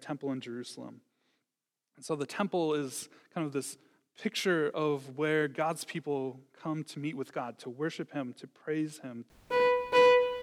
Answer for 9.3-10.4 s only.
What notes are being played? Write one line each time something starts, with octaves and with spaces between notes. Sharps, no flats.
B4
B4